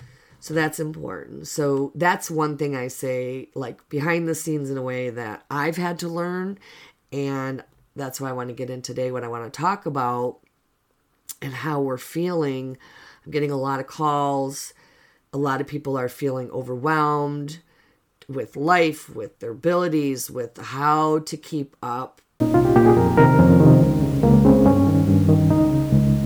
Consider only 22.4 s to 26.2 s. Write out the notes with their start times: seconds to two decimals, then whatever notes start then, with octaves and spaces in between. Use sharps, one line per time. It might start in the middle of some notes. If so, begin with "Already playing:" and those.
Already playing: A#2 C#4 D#4
22.54 C2 F4
22.65 G4
22.76 A#2 G4
22.86 G#4
22.96 F2 A#4
23.18 C3 D#3 A#4
23.38 F2 C#4
23.60 C3 D#3
23.82 C#2
24.02 C#3
24.23 C#2 A#3
24.45 C#3 C4
24.66 G2 C#4
24.87 D#3
25.08 G2
25.29 D#3
25.50 C#2 D#4
25.71 C#3
25.92 C#2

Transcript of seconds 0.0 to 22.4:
So that's important. So that's one thing I say, like behind the scenes in a way that I've had to learn. And that's why I want to get in today, what I want to talk about and how we're feeling. I'm getting a lot of calls. A lot of people are feeling overwhelmed with life, with their abilities, with how to keep up,